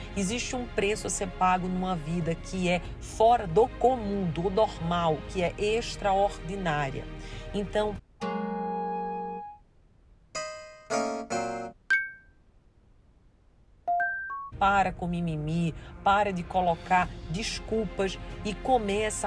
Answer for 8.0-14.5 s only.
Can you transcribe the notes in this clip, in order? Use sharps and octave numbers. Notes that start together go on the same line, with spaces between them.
F#3 G#3 A#3 G#5
C5 D#5 B5
A3 A#3 C#4 D#4 A#4
A#2 F#3 C4 C5 C6
G6 C#7
F5
G6
C#6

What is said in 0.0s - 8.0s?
Existe um preço a ser pago pago numa vida que é fora do comum, do normal, que é extraordinária. Então,